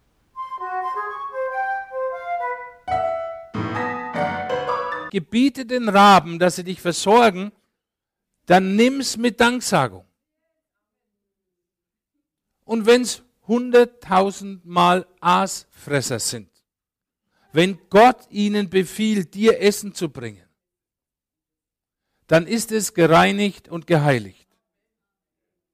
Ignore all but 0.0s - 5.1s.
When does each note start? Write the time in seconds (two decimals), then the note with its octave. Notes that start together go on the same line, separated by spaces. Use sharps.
0.34 C6
0.60 F#4
0.82 C6
0.95 G#4
1.09 C#6
1.30 C5
1.50 G5
1.90 C5
2.11 F5
2.40 B4
2.88 E5 F#5
3.54 F1 A2
3.74 B3 G#5 A5 D#6 A#6 B6
4.13 G1 F#2 A3 D5 F#5 C#7
4.49 D2 B4 C5 F#7
4.67 B4 C#5 B5 C#6 D6 E6
4.92 D#6 A6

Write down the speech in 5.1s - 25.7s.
gebiete den Raben, dass sie dich versorgen, dann nimm's mit Danksagung. Und wenn's hunderttausendmal Aasfresser sind, wenn Gott ihnen befiehlt, dir Essen zu bringen, dann ist es gereinigt und geheiligt.